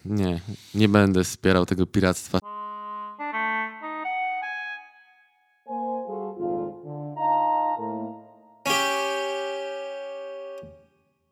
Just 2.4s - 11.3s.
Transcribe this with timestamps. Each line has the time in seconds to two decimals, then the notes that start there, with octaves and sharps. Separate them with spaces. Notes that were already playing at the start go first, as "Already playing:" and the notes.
2.43 G#3
3.19 D4
3.33 A3
3.82 D#4
4.05 F#5
4.42 G#5
5.68 A#3 C5 G#5
6.06 G3 F4 F#4 G#4 A4
6.37 G#1 F2 A#2 F4
6.84 D3
7.16 D#4 F4 D#5 F5 A5 A#5
7.77 A2 A#3
8.66 C#4 G4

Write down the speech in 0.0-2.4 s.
Nie, nie będę wspierał tego piractwa.